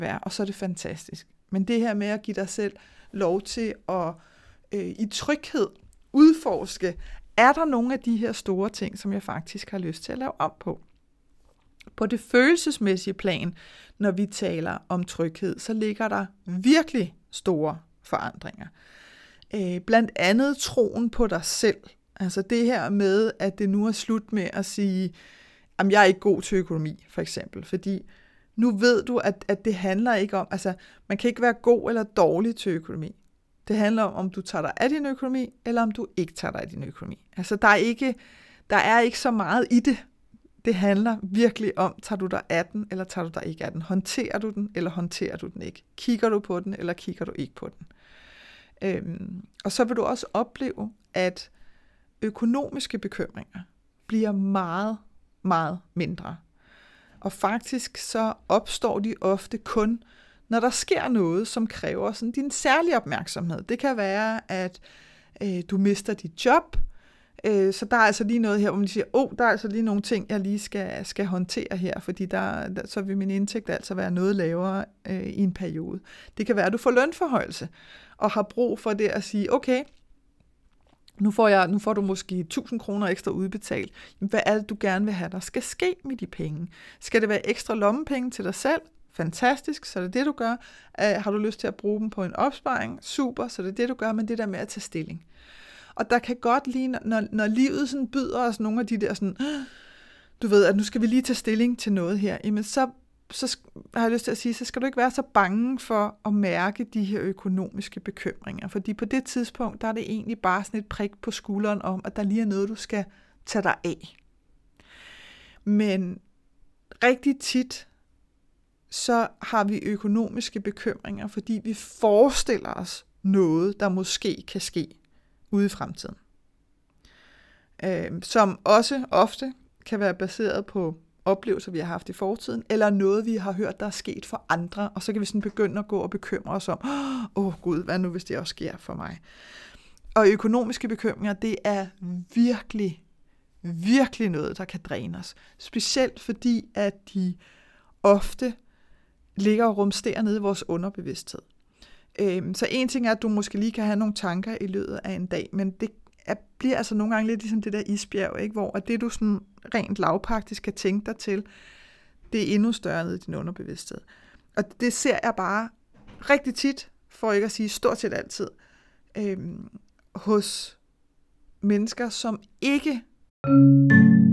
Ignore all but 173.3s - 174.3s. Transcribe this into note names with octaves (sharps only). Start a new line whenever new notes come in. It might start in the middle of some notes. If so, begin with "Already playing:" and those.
C#3 C#4
A2 F#3 A3 A6